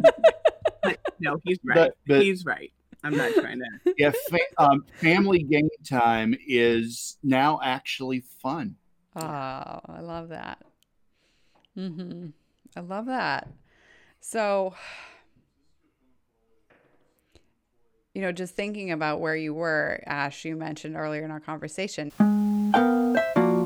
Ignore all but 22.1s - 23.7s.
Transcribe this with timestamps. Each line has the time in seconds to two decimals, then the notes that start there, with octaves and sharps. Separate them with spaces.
22.20 G#3
22.74 B3 A#4 F5 G5
23.15 C5 E5
23.36 F3 A#3 F4 F#4 D5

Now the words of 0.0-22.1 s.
no, he's right. But- but- he's right. I'm not trying to. yeah fa- um, family game time is now actually fun Oh, I love that. hmm I love that. So, you know, just thinking about where you were, Ash, you mentioned earlier in our conversation